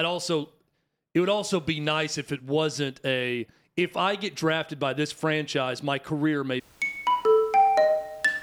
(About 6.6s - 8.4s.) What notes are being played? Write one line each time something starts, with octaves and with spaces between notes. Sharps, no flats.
C#7
B5
A4
G5
D#5
A6